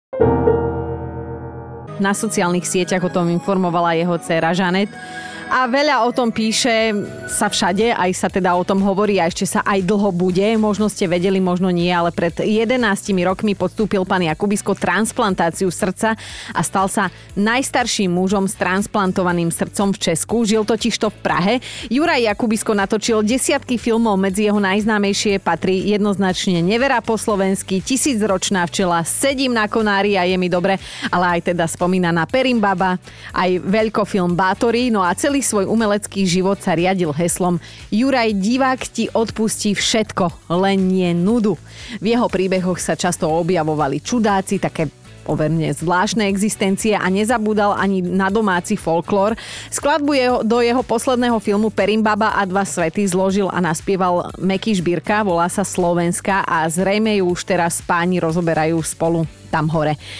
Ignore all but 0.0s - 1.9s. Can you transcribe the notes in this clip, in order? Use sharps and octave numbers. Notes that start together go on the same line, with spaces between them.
C5
E1 E2 C3 A#4
A#4